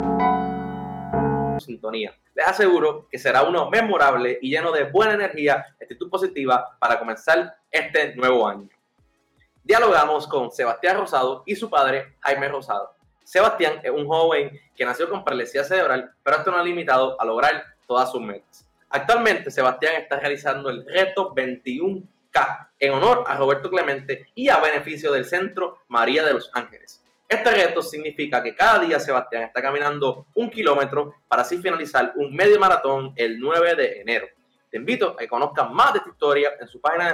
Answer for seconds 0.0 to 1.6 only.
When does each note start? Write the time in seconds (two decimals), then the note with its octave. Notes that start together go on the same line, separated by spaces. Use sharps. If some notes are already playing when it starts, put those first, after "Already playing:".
Already playing: C#2 C#3 F#3 A3
0.19 F#5 B5
1.13 C#2 C#3 A3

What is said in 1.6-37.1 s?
sintonía. Les aseguro que será uno memorable y lleno de buena energía, actitud positiva para comenzar este nuevo año. Dialogamos con Sebastián Rosado y su padre Jaime Rosado. Sebastián es un joven que nació con parálisis cerebral, pero esto no ha limitado a lograr todas sus metas. Actualmente Sebastián está realizando el reto 21K en honor a Roberto Clemente y a beneficio del Centro María de los Ángeles. Este reto significa que cada día Sebastián está caminando un kilómetro para así finalizar un medio maratón el 9 de enero. Te invito a que conozcan más de esta historia en su página